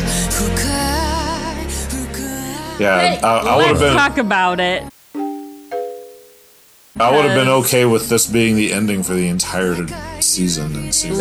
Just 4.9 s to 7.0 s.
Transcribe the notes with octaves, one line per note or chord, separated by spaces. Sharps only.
D4 G4 G5
G#4 B4 F5